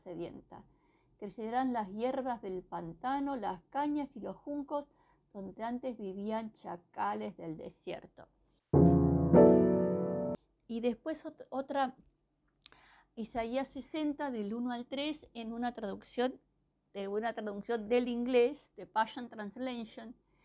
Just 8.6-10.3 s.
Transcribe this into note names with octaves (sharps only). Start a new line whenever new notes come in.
E2 C#3 F3
F#3 B3 E4 A4 D5